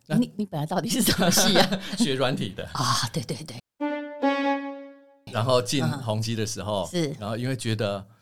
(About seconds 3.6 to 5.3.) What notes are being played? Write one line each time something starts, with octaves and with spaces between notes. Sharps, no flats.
D4
C#4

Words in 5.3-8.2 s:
然后进宏基的时候是，然后因为觉得。